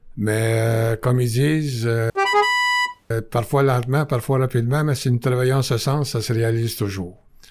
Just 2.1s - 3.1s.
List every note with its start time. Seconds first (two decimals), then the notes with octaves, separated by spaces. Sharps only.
2.17 G4
2.25 B5
2.34 G#4
2.42 B5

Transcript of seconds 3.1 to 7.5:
parfois lentement, parfois rapidement, mais si nous travaillons en ce sens, ça se réalise toujours.